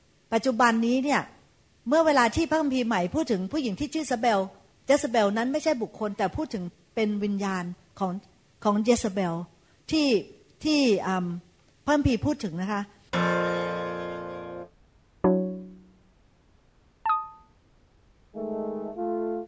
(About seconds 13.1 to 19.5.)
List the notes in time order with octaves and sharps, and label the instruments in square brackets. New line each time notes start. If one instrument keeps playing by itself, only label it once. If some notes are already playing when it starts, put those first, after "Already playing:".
[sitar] F2 A#2 F3
[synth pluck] F#3 D4 E4 F#4 C#5
A5 D#6
[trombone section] D#3 G#3 A3
A3 F4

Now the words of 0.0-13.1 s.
ปัจจุบันนี้เนี่ยเมื่อเวลาที่พระคัมภีร์ใหม่พูดถึงผู้หญิงที่ชื่อเยเซเบลเจสเบลนั้นไม่ใช่บุคคลแต่พูดถึงเป็นวิญญาณของของเจสเบลที่ที่พระคัมภีร์พูดถึงนะคะ